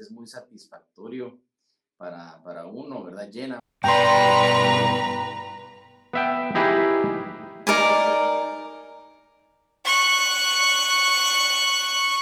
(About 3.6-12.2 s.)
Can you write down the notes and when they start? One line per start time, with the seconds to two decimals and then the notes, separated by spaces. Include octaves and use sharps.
3.84 G2 B2 B4 D5 G5 A#5 C6
6.13 B3 E5 G5
6.55 D#4 E4 G4 G#4 B4
7.67 D#4 A#4 D5 G#5
9.85 C#6 F#6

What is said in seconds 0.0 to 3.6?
es muy satisfactorio para, para, uno, ¿verdad? Llena